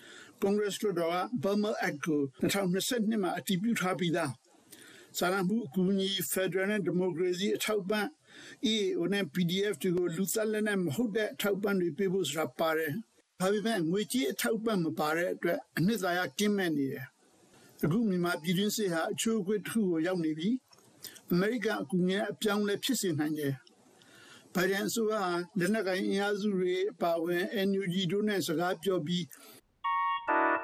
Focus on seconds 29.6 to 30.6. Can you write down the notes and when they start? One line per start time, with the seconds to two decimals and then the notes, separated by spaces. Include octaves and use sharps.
29.84 A#5 C#6
30.28 D4 E4 F#4 A#4 D#5 A5